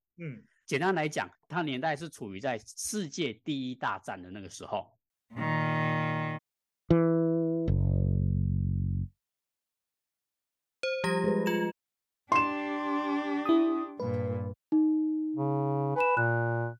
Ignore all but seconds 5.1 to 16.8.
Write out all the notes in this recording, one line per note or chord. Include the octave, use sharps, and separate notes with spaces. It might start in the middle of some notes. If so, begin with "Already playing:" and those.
A#2 D#3
E3
F#1
C5
F3 G3 G4 A#6
G#3 G#4 B4
F4 E7
D4 G4 C6 E7
E4 D#6
G2 A#2 B4
D#4
C#3
B4 G#5 B5 E7
A#2 F#6